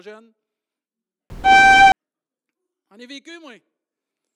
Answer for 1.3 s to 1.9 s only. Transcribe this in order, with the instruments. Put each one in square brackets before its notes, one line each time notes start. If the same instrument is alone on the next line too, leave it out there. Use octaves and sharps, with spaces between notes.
[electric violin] G5